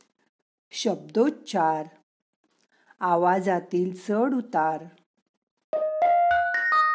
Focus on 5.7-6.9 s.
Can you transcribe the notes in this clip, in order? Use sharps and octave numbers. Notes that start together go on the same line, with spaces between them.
D#5
F5
F#6
A#6
D#6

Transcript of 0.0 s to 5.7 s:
शब्दोच्चार आवाजातील चढ उतार